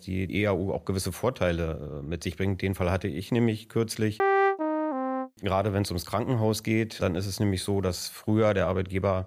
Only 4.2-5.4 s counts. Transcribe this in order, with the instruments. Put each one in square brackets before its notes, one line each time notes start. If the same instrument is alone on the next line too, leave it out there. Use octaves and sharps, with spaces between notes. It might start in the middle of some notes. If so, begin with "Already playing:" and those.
Already playing: [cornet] G4
D#4
C4